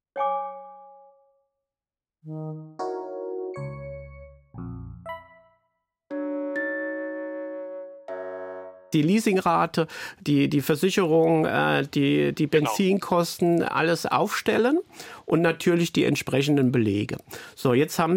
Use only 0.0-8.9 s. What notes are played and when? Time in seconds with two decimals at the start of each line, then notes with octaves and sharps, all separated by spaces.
0.16 C#5 G5 G#5 D6
2.24 D#3
2.79 D#4 E4 F#4 A#4 C#5
3.54 C#2 C#5 C#7
4.54 A#1 F2
5.06 E5 B5
6.11 F#3 D4
6.56 D#4 A6
8.08 F#2 E5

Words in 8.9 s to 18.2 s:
die Leasingrate, die, die Versicherung, äh, die, die genau. Benzinkosten, genau. alles aufstellen und natürlich die entsprechenden Belege. So, jetzt haben